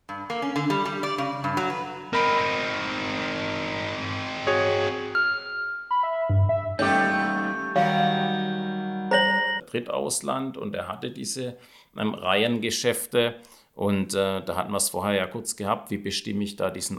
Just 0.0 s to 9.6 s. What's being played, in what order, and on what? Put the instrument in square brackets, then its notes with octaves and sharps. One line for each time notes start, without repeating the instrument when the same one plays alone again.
[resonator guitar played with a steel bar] G2
A#3
C#4
D3
G3
G3
D5
C#3
G2
F#3
B4
[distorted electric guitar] C4 D#4 [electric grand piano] A#4 B5
[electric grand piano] F#4 G#4 C#5
[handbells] F6
[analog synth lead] B5
E5
G2
E5
[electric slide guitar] G3 C#4 D#4 [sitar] A3 G4 [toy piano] C#5 [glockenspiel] G6
[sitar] D#3 F#3 F#4 [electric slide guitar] G3 [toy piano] C#5 F5
[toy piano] C5 C#5 [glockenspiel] A#5 A#6 F#7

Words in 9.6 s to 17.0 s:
Drittausland. Und er hatte diese ähm, Reihengeschäfte und äh, da hatten wir es vorher ja kurz gehabt, wie bestimme ich da diesen